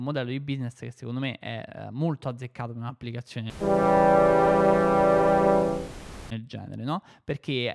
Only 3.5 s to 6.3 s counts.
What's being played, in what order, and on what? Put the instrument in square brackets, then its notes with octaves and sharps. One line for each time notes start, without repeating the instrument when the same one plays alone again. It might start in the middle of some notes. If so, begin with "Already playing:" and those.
[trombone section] C#3 E3 G3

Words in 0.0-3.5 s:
modello di business che secondo me è eh, molto azzeccato per un'applicazione